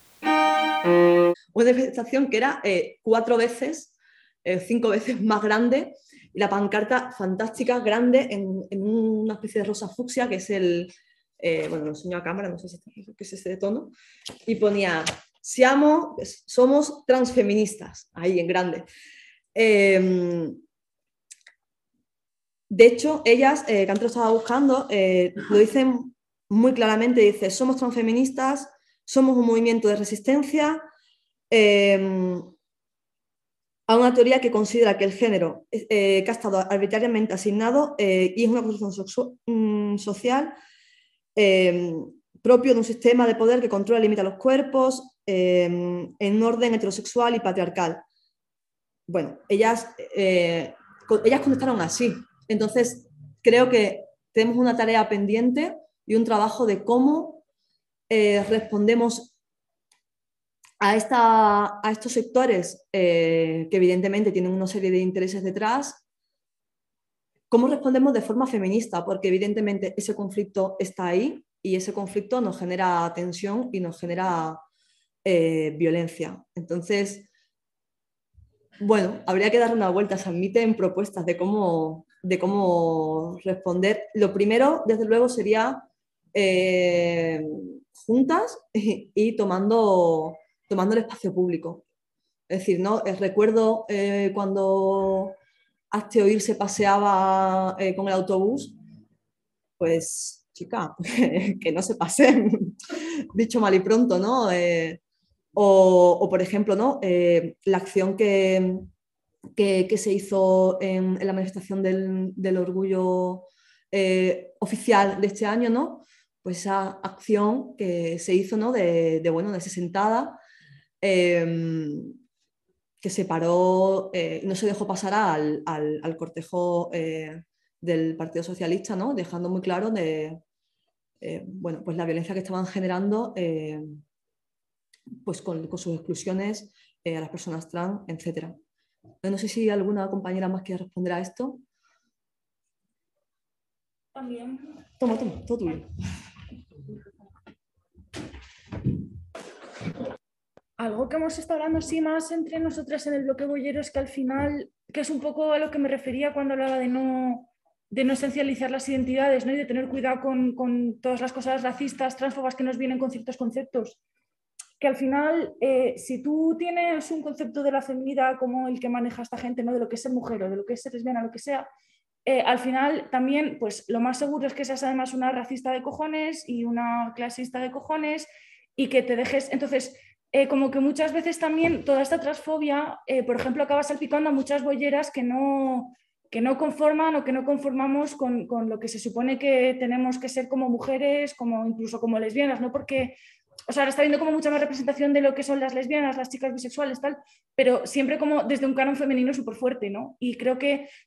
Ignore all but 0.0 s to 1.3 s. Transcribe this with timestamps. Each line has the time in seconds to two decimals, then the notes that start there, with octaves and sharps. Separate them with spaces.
0.23 D#4 G5
0.83 F3